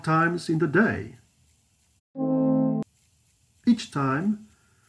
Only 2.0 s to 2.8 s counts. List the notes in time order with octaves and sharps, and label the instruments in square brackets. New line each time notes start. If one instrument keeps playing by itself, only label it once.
[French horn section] D#3 A3 C4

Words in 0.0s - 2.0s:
times in the day.